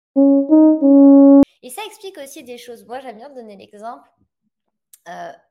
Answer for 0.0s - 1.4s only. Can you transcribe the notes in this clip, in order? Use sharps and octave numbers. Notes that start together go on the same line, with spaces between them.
C#4
D#4
C#4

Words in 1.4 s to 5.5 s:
Et ça explique aussi des choses. Moi, j'aime bien donner l'exemple. Euh,